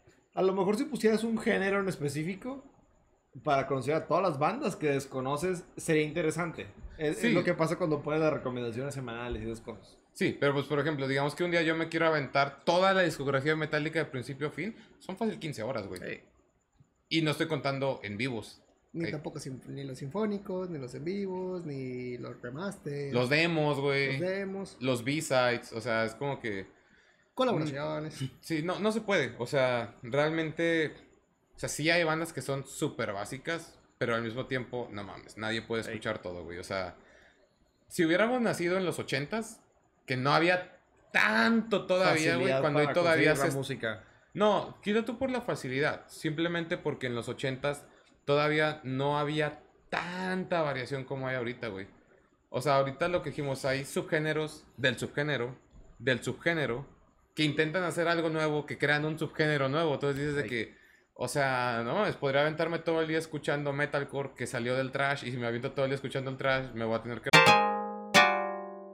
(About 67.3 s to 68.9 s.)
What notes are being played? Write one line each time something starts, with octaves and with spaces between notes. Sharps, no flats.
G4 A#4 C5 A5
G#3 G#5
G3 F4 F#4 D5 G#5